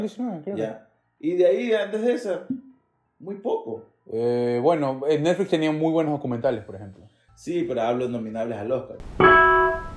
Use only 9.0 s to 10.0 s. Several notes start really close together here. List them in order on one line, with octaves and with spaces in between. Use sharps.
F#4 E4 E5